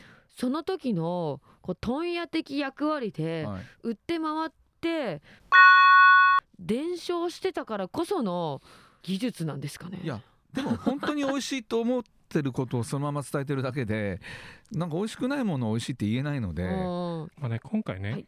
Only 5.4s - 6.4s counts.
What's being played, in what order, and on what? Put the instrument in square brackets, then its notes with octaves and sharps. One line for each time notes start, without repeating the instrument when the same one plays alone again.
[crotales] C#6 F#6 A#6